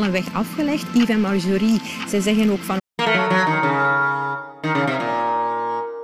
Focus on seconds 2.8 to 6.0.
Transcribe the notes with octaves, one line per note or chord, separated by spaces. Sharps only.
A#3
A3
F#3
F#3
D#3
C#3
D#3
C#3
C3
A#2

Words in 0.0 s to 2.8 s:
een weg afgelegd. Yves en Marjorie, zij zeggen ook van